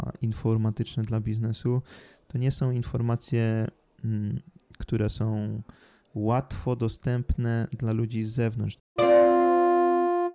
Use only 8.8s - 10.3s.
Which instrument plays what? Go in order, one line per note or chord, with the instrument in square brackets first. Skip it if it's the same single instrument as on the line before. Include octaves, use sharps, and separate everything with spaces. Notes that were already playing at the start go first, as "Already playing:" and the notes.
[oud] C4 D5 [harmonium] F4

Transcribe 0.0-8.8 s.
informatyczne dla biznesu, to nie są informacje, które są łatwo dostępne dla ludzi z zewnątrz.